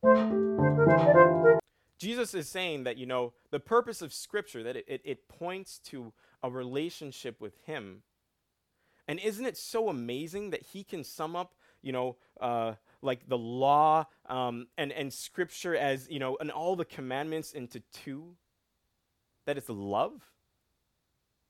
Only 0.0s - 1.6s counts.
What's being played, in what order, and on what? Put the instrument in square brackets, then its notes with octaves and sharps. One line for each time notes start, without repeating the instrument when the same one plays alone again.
[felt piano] A3 [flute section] C5
[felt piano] G4
[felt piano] D3 [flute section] C5
[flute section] A#4
[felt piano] E3 [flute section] C5
[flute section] D5
[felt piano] F4 [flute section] C5
[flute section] A#4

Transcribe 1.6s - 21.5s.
Jesus is saying that, you know, the purpose of Scripture, that it, it, it points to a relationship with Him. And isn't it so amazing that He can sum up, you know, uh, like the law um, and, and scripture as, you know, and all the commandments into two? That it's love?